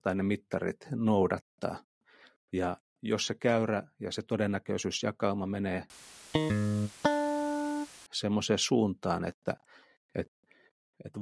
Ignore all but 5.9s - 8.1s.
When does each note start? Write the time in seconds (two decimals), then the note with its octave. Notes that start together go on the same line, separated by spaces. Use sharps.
6.35 D#3
6.50 G#2
7.05 D4